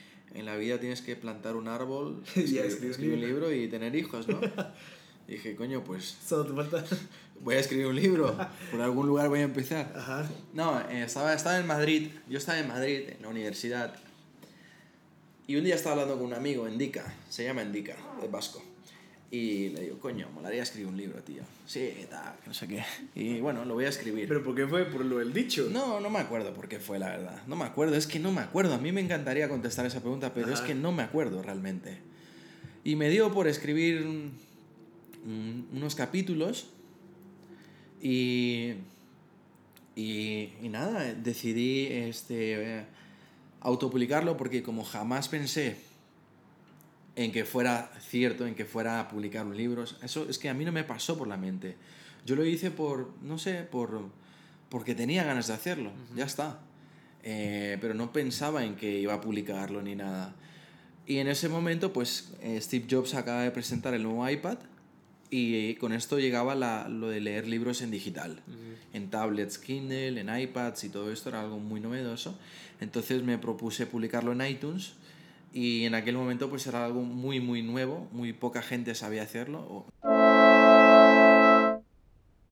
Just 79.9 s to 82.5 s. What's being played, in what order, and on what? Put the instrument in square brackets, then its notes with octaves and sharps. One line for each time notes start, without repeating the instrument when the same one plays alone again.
[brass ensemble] A3 C#4 E4 C5 E5